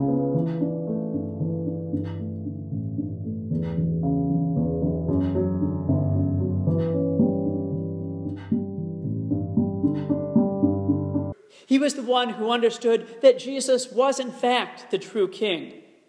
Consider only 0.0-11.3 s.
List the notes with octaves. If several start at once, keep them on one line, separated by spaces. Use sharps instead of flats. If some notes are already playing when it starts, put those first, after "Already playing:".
Already playing: C#2 C#3
B3
E3
D4
A3
G2
E3
D4
G2
A3
D3
A1
G2
A3
E2
E1
C#3
E1
E2
E1
F#2
F#3
D3
G1
F#2
F#3
E3
C#4
G3
G2
E3
C#4
G2
G3
E3
A1
G2
G3
D3
D4
G3
G2
D3
D4